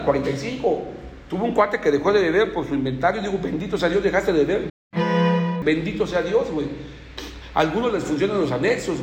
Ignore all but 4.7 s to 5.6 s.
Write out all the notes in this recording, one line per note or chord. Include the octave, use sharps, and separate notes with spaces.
F3 G#3 B4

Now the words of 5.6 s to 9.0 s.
Bendito sea Dios, güey. Algunos les funcionan los anexos,